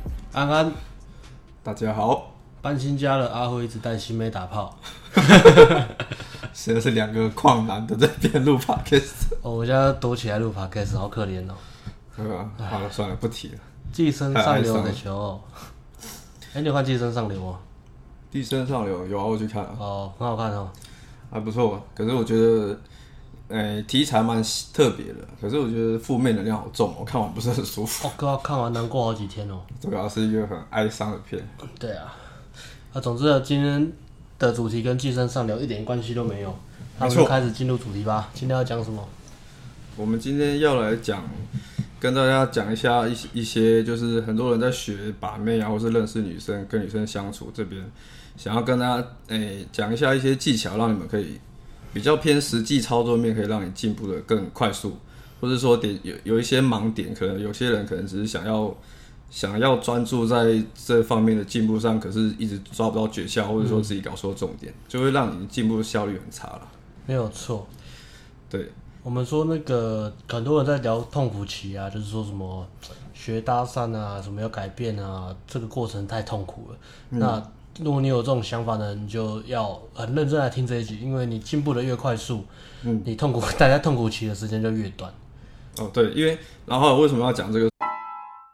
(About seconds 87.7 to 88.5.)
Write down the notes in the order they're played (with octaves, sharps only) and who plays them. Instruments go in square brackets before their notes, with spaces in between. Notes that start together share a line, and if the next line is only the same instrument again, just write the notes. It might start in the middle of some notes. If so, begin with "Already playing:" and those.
[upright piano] G#5 A5 B5 C6 E6 B6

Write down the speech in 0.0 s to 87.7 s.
安安，大家好。搬新家了，阿辉一直带新妹打炮。现在是两个矿男的在边录 podcast。哦，我家躲起来录 podcast，好可怜哦。对吧？好了，算了，不提了。寄生上流的球、哦。哎、欸，你有看《寄生上流》吗？《寄生上流》有啊，我去看了。哦，很好看哦，还不错。可是我觉得。哎、欸，题材蛮特别的，可是我觉得负面能量好重，我看完不是很舒服。哦，哥，看完难过好几天哦。主要是一个很哀伤的片。对啊，啊，总之呢，今天的主题跟寄生上流一点关系都没有。那我们开始进入主题吧。今天要讲什么？我们今天要来讲，跟大家讲一下一些一些，就是很多人在学把妹啊，或是认识女生、跟女生相处这边，想要跟大家哎讲、欸、一下一些技巧，让你们可以。比较偏实际操作面，可以让你进步的更快速，或者说点有有一些盲点，可能有些人可能只是想要想要专注在这方面的进步上，可是一直抓不到诀窍，或者说自己搞错重点，嗯、就会让你进步效率很差了。没有错，对，我们说那个很多人在聊痛苦期啊，就是说什么学搭讪啊，什么要改变啊，这个过程太痛苦了。嗯、那如果你有这种想法的人，就要很认真来听这一集，因为你进步的越快速，嗯，你痛苦 大家痛苦期的时间就越短。哦，对，因为然后为什么要讲这个？